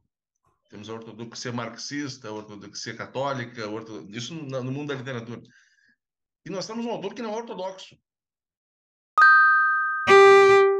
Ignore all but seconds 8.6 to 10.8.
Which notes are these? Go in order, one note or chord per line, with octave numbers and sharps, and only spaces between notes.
D#6 G6
G4